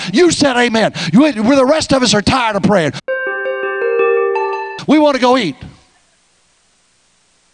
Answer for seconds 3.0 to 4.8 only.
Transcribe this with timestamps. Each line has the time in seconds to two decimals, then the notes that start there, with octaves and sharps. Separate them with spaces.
3.08 C5
3.27 G4
3.45 C5
3.63 G4
3.82 A#4
3.99 G4
4.17 G4
4.35 A5
4.53 A5